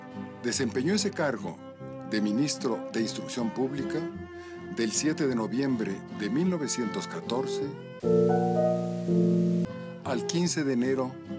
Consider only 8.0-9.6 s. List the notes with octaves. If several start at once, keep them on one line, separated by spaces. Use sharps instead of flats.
A#2 F3 A#3 A4
F#5
D#5
A#2 F3 A3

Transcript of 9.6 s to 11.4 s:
al 15 de enero